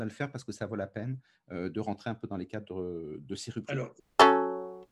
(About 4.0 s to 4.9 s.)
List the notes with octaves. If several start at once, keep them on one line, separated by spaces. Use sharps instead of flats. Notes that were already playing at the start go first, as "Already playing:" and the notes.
F#3 C#4 A4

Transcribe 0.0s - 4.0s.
à le faire parce que ça vaut la peine de rentrer un peu dans les cadres de ces rubriques. Alors,